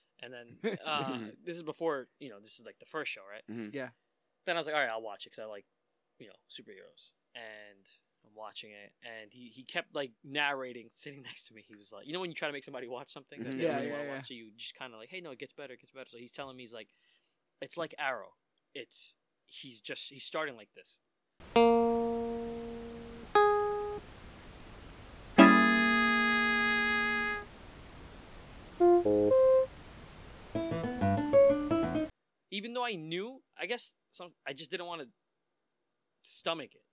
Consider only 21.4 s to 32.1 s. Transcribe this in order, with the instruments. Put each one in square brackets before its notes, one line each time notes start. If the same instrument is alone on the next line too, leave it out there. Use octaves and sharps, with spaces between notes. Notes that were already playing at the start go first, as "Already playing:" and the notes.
[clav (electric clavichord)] A#3
G#4
[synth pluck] G3 C#4 E4 [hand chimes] A#3 D#6 A6 [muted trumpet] G#4
[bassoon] F4
G#2
C5
[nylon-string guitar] E4
E3
B3
G2
D4
C#5
D4
E4
E2
D#4